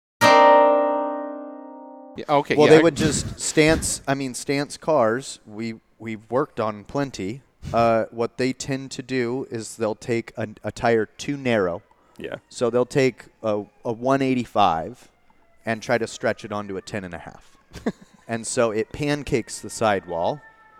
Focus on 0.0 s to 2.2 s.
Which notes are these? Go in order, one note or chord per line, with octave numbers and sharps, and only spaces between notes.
C4 D4 D#4 A#4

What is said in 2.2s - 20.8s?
Yeah, okay. Well, yeah, they would just stance. I mean, stance cars. We we've worked on plenty. Uh, what they tend to do is they'll take a, a tire too narrow, Yeah. so they'll take a, a 185 and try to stretch it onto a 10 and a half, and so it pancakes the sidewall.